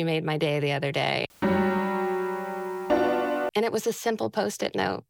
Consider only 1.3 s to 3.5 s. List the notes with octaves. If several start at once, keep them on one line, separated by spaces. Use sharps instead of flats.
F#3 G3
B3 D4 F4 F#4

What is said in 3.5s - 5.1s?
And it was a simple post it note.